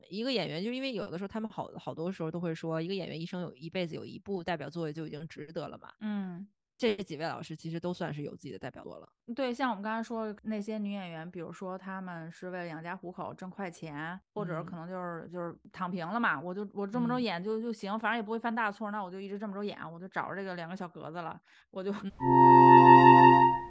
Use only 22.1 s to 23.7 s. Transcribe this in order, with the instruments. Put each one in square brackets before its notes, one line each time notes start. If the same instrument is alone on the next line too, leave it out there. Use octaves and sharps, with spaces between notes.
[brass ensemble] C3 F4 A5 A#5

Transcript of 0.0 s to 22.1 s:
一个演员，就因为有的时候他们好好多时候都会说，一个演员一生有一辈子有一部代表作就已经值得了嘛。嗯。这几位老师其实都算是有自己的代表作了。对，像我们刚才说那些女演员，比如说她们是为了养家糊口挣快钱，或者可能就是就是躺平了嘛，我就我这么着演就就行，反正也不会犯大错，那我就一直这么着演，我就找着这个两个小格子了，我就